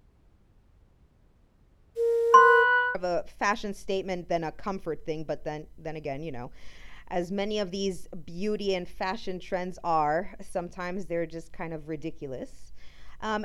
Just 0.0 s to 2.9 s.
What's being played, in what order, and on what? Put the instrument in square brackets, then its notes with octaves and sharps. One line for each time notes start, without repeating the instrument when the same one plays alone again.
[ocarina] A#4
[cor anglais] B4 [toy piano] C6